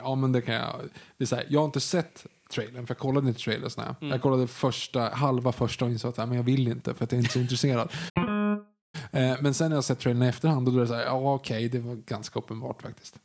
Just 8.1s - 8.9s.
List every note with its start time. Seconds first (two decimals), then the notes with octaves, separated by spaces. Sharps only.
8.17 F3
8.22 B3
8.27 G#3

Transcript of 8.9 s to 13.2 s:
Eh, men sen när jag sett trailern i efterhand och då är det så här, ja okej, det var ganska uppenbart faktiskt.